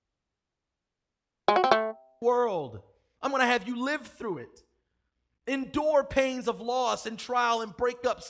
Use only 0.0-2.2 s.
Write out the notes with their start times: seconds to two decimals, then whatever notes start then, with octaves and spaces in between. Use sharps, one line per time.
1.48 G#3
1.56 F#4
1.64 C4
1.71 A3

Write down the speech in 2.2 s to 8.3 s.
world. I'm going to have you live through it. Endure pains of loss and trial and breakups